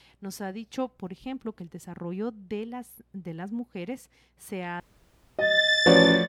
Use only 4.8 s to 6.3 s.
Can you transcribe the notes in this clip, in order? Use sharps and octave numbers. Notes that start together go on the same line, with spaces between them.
D#5 A6
A1 F3 A3 F#4 B4 C#5 D5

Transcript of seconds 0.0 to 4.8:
nos ha dicho, por ejemplo, que el desarrollo de las, de las mujeres se ha